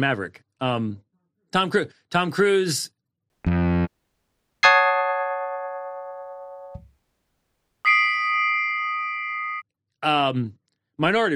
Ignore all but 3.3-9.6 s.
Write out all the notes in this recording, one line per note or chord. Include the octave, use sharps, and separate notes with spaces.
F2
C#5 F#5 A5 D#6 G#6 C7
D#6 B6 C7 D7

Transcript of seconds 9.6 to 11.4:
um, Minority